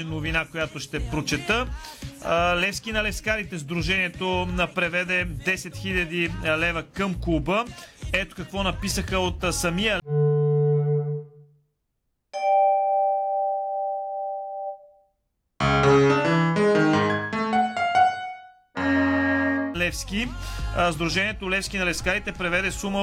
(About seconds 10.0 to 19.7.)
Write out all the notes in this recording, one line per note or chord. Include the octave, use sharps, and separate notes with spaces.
D3
D5 G5
C#2
C#3
D4
E3
G#3
D#3
G#2
G#6
A3
F#5
F5
F#5
F#2 A#3 C#4 D#5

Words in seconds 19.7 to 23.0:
Левски. Сдружението Левски на Левскарите преведе сума